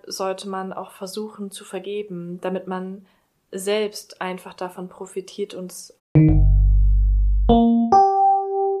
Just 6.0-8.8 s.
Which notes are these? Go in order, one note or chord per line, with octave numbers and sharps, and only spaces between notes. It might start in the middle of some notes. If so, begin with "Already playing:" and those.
D#3
G1
A#3
G4